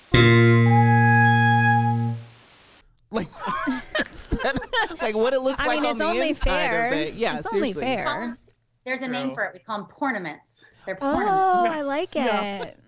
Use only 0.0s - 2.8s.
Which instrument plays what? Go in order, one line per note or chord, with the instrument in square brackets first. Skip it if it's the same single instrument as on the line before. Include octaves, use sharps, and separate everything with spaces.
[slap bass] A#2 [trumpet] F4
[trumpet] G#5